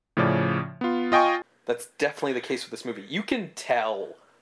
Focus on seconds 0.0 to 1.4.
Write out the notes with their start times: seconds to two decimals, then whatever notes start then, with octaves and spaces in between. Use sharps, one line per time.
0.17 A2 C#3 F3 C#4 D5
0.81 B3 F4
1.12 F4 D#5 G5 G#5 C#6